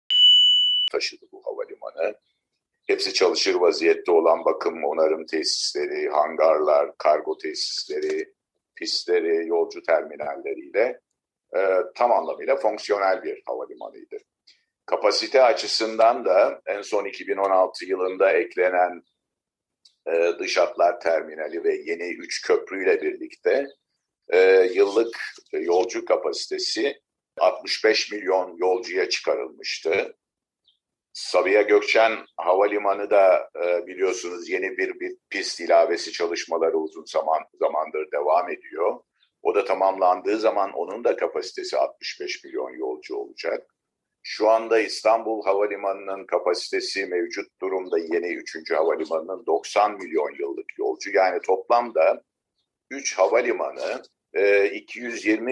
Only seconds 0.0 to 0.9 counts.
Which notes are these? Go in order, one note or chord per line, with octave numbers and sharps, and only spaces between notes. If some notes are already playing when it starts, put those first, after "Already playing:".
F#7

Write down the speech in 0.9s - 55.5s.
taşıdı bu havalimanı. Hepsi çalışır vaziyette olan bakım, onarım tesisleri, hangarlar, kargo tesisleri, pistleri, yolcu terminalleriyle e, tam anlamıyla fonksiyonel bir havalimanıydı. Kapasite açısından da en son 2016 yılında eklenen e, dış hatlar terminali ve yeni üç köprüyle birlikte e, yıllık yolcu kapasitesi 65 milyon yolcuya çıkarılmıştı. Sabiha Gökçen Havalimanı da e, biliyorsunuz yeni bir, bir pist ilavesi çalışmaları uzun zaman zamandır devam ediyor. O da tamamlandığı zaman onun da kapasitesi 65 milyon yolcu olacak. Şu anda İstanbul Havalimanı'nın kapasitesi mevcut durumda yeni 3. havalimanının 90 milyon yıllık yolcu. Yani toplamda 3 havalimanı 220